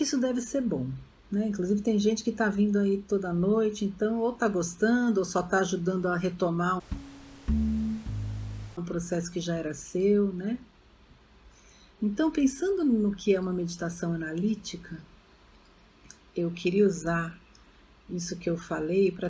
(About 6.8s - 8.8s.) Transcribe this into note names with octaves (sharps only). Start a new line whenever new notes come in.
C#4
D2
G#1